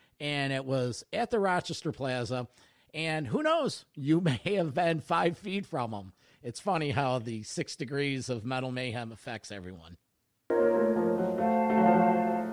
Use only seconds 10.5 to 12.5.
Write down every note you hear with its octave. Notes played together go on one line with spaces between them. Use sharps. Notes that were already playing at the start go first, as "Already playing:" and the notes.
Already playing: C4 C#4 D#4 F4 A#4 C#5
A#3
A3
F3
F#3
A3 F#4 C5 F5 A5
A3
F#3
F3
F#3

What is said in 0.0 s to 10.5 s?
and it was at the Rochester Plaza. And who knows? You may have been five feet from him. It's funny how the six degrees of metal mayhem affects everyone.